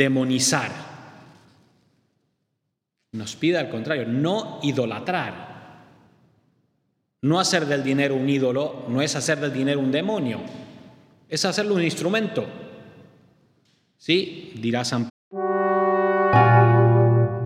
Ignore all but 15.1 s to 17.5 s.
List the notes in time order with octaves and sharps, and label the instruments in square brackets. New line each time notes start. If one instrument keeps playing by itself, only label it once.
[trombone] G3 [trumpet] F#4
[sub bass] A#2 [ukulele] F4 G#5